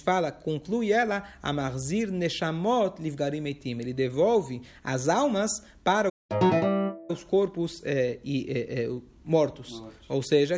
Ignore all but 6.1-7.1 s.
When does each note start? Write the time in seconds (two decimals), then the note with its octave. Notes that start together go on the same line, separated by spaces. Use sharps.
6.31 G#2
6.41 F#3
6.52 E3
6.62 G3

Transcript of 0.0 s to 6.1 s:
fala, conclui ela, Amarzir Neshamot Livgarim Eitim. Ele devolve as almas para